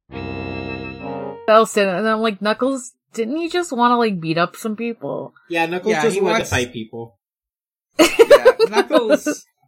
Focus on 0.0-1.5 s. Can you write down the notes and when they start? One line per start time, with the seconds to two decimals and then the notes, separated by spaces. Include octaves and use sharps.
0.12 C2 F#2 A#3 E6
1.00 C#3 G3 C4 A#4